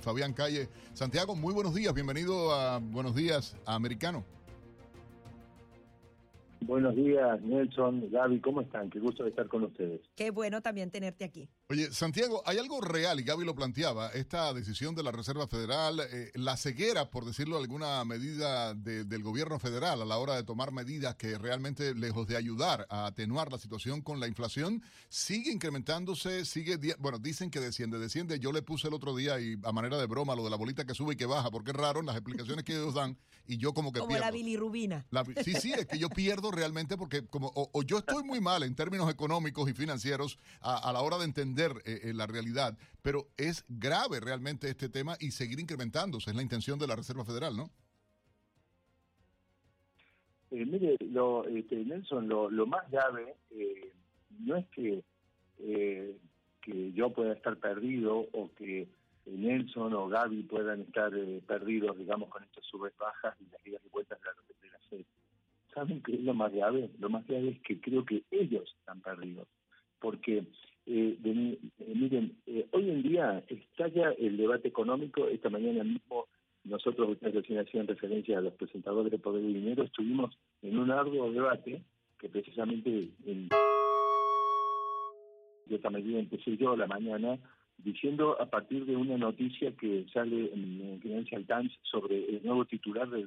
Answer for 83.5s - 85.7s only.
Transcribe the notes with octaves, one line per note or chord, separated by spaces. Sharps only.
G#4 E5 C#6 D#6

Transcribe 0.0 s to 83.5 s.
Fabián Calle. Santiago, muy buenos días, bienvenido a Buenos Días a Americano. Buenos días, Nelson, Gaby, ¿cómo están? Qué gusto estar con ustedes. Qué bueno también tenerte aquí. Oye, Santiago, hay algo real, y Gaby lo planteaba, esta decisión de la Reserva Federal, eh, la ceguera, por decirlo alguna medida del gobierno federal a la hora de tomar medidas que realmente, lejos de ayudar a atenuar la situación con la inflación, sigue incrementándose, sigue, bueno, dicen que desciende, desciende. Yo le puse el otro día, y a manera de broma, lo de la bolita que sube y que baja, porque es raro en las explicaciones que ellos dan, y yo como que como la bilirrubina. sí, sí, es que yo pierdo realmente porque como o, yo estoy muy mal en términos económicos y financieros a, la hora de entender eh, eh, la realidad, pero es grave realmente este tema y seguir incrementándose, es la intención de la Reserva Federal, ¿no? Eh, mire, lo, este, Nelson, lo, más grave no es que, que yo pueda estar perdido o que Nelson o Gaby puedan estar eh, perdidos, digamos, con estas subes bajas y las idas y vueltas de la, de la FED. ¿Saben qué es lo más grave? Lo más grave es que creo que ellos están perdidos. Porque, eh, miren, hoy en día estalla el debate económico. Esta mañana mismo nosotros, ustedes recién hacían referencia a los presentadores de Poder y Dinero, estuvimos en un arduo debate que precisamente en